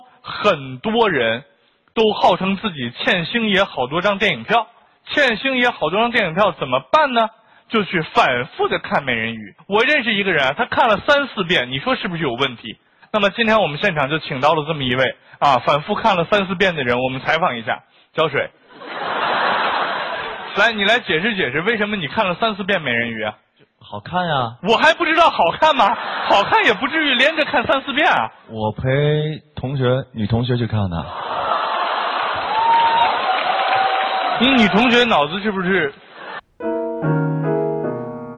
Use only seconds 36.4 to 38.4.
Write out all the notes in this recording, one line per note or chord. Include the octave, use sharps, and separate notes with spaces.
A#3 E4 B4
D#3 A#3 C#4 F#4 A#4
A#3 E4 G#4 B4
B2 A#3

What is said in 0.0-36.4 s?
很多人都号称自己欠星爷好多张电影票，欠星爷好多张电影票怎么办呢？就去反复的看美人鱼。我认识一个人，他看了三四遍，你说是不是有问题？那么今天我们现场就请到了这么一位啊，反复看了三四遍的人，我们采访一下，浇水。来，你来解释解释，为什么你看了三四遍美人鱼啊？好看呀！我还不知道好看吗？好看也不至于连着看三四遍啊。我陪同学女同学去看的。你女同学脑子是不是？